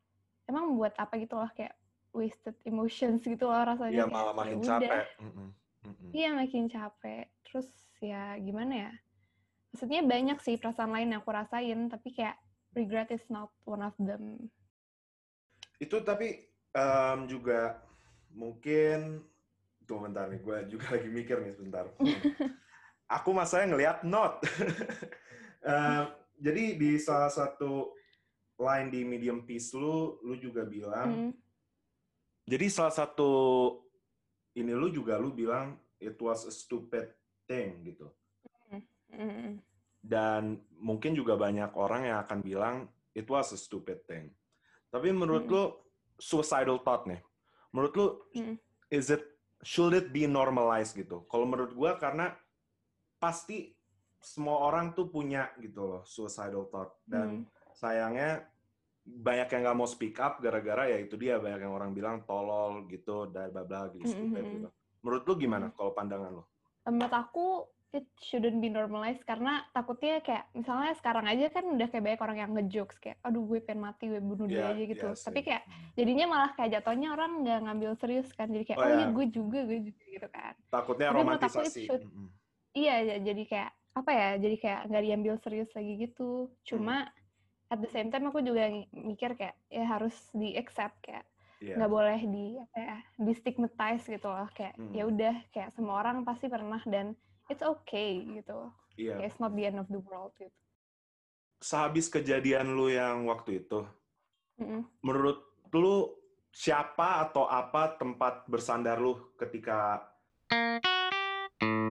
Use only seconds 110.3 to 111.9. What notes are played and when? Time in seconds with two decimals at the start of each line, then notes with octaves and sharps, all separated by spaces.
110.52 A#3
110.84 F#4
111.12 G4
111.62 A2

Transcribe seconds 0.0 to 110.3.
emang buat apa gitu loh kayak wasted emotions gitu loh rasanya iya malah makin ya capek iya makin capek terus ya gimana ya maksudnya banyak sih perasaan lain yang aku rasain tapi kayak regret is not one of them. Itu tapi um, juga mungkin tuh bentar nih, gue juga lagi mikir nih sebentar. Aku masalahnya ngelihat not. uh, jadi di salah satu line di Medium Piece lu, lu juga bilang, mm. Jadi salah satu ini lu juga lu bilang it was a stupid thing gitu. Mm. Dan mungkin juga banyak orang yang akan bilang it was a stupid thing. Tapi menurut mm. lo suicidal thought nih, menurut lo mm. is it should it be normalized gitu? Kalau menurut gue karena pasti semua orang tuh punya gitu loh suicidal thought dan mm. sayangnya banyak yang nggak mau speak up gara-gara ya itu dia banyak yang orang bilang tolol gitu dan bla bla gitu, mm -hmm. gitu. Menurut lo gimana kalau pandangan lo? Menurut aku it shouldn't be normalized karena takutnya kayak misalnya sekarang aja kan udah kayak banyak orang yang ngejokes kayak aduh gue pengen mati gue bunuh yeah, diri aja gitu yeah, tapi kayak jadinya malah kayak jatuhnya orang nggak ngambil serius kan jadi kayak oh, oh iya gue juga gue juga gitu kan takutnya tapi romantisasi should, mm -hmm. iya ya jadi kayak apa ya jadi kayak nggak diambil serius lagi gitu cuma mm. At the same time aku juga mikir kayak ya harus di accept kayak iya. nggak yeah. boleh di apa ya di stigmatize gitu loh kayak hmm. ya udah kayak semua orang pasti pernah dan it's okay gitu yeah. kayak it's not the end of the world gitu sehabis kejadian lu yang waktu itu mm -hmm. menurut lu siapa atau apa tempat bersandar lu ketika